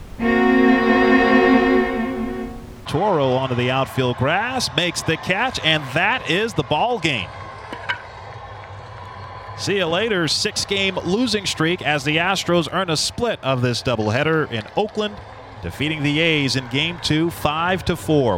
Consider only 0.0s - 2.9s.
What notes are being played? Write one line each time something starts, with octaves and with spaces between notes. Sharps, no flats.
A#3 C4 F#4